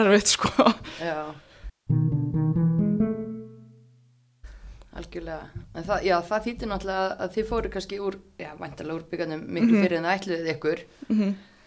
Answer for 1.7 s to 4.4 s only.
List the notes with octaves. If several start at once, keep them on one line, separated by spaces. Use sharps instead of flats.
B2 D#3
D3
D#3
E3
G#3
A3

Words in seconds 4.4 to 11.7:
algjörlega. En það, já, það þýtti náttúrulega að- þið fóru kannski úr, já, væntalega úr byggarnum miklu Mhm. fyrir en það ætluðið ykkur. mm